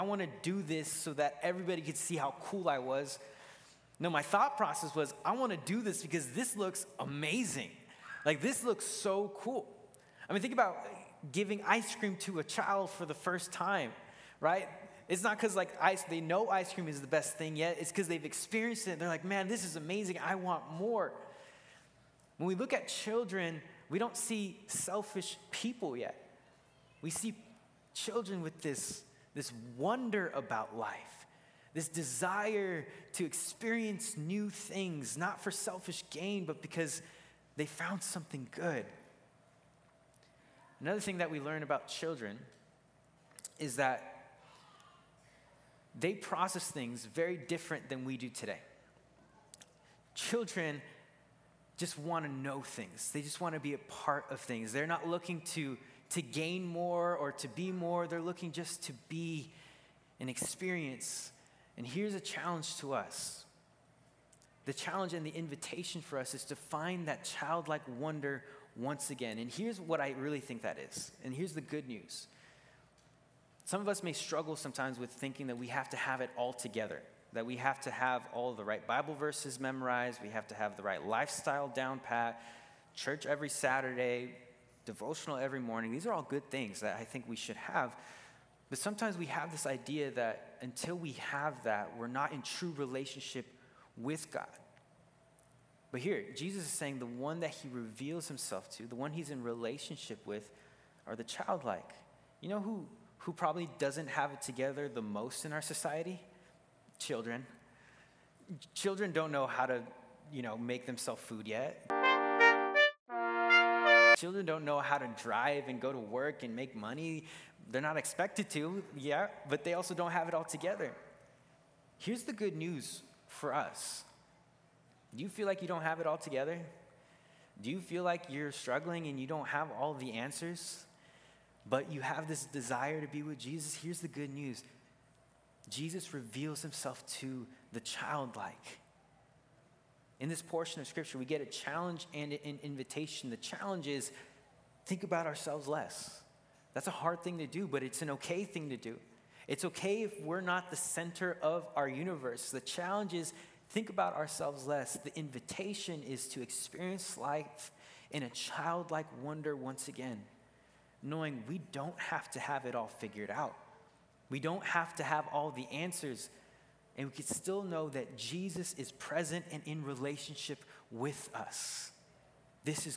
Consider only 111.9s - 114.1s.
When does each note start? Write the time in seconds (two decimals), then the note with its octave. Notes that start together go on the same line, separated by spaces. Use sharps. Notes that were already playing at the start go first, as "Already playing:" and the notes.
Already playing: A#3 D4 G4
112.02 C5
112.37 A#4
112.74 D5
113.11 A#3 F4
113.48 F5
113.84 D5